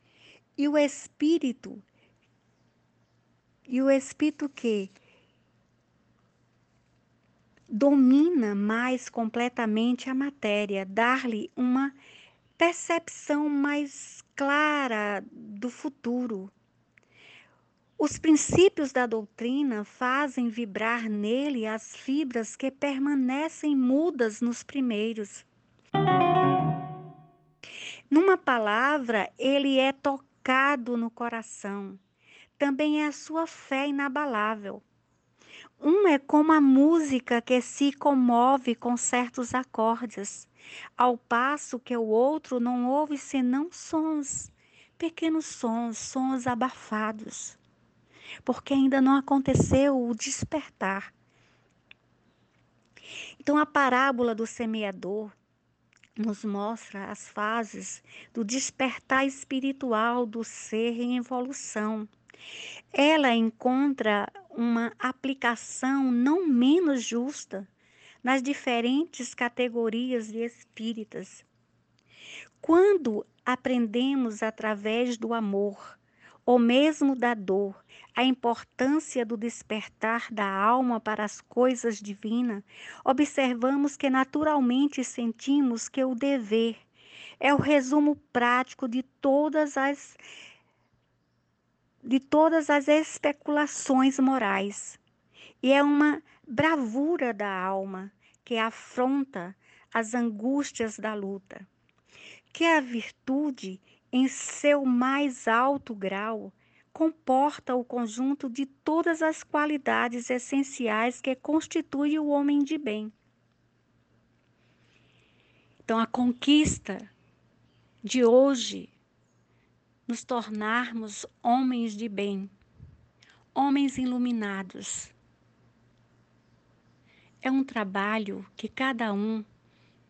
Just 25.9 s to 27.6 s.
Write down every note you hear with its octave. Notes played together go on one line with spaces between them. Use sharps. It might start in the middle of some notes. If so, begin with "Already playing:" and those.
D#2 G4
C#3 F#3 F#4
F4
D#2
F#4
C#3 F#3
D#2